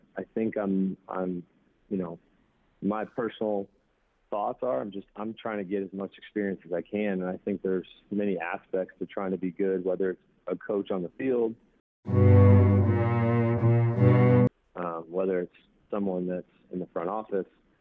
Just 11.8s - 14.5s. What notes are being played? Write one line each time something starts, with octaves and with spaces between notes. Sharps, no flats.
G2 B2
A#2
A#2
G2 B2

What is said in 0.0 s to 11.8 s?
I think I'm I'm you know my personal thoughts are. I'm just I'm trying to get as much experience as I can, and I think there's many aspects to trying to be good. Whether it's a coach on the field,